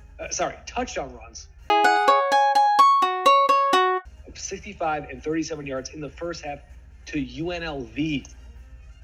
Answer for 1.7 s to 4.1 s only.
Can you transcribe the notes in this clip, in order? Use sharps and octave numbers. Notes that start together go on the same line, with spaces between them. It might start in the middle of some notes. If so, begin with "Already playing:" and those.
Already playing: E4 G#4
F#5
C#5
G#5
G#5
C#6
F#4
C#5
C#5
F#4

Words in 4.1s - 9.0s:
of 65 and 37 yards in the first half to UNLV.